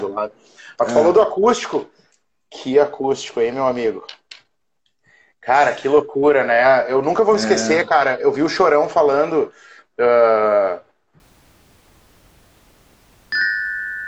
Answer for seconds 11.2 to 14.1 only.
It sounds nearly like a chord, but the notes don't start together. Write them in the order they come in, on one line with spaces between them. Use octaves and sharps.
A6 F#6 G6 A#6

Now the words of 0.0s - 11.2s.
do lado. Mas é. falou do acústico. Que acústico, hein, meu amigo? Cara, que loucura, né? Eu nunca vou é. esquecer, cara. Eu vi o Chorão falando. Uh,